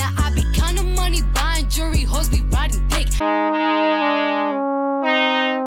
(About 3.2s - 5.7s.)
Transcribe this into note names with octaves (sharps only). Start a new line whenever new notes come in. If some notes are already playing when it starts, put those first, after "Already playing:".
Already playing: G#3 D#4
G#3
D4
C#4
C4 D#4